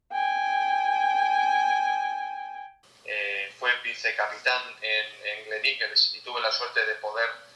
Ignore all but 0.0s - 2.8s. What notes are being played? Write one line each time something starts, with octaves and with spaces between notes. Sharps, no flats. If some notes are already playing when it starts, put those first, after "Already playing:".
G5 G#5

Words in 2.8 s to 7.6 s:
eh, fue vicecapitán en, en Gleneagles y tuve la suerte de poder